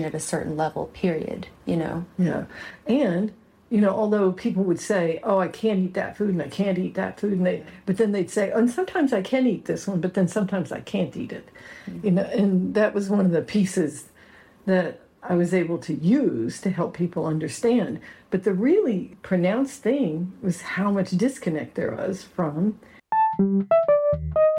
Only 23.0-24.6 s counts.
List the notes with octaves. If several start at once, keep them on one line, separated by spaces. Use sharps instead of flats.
A5
G3
E5
D5
D#2
D#5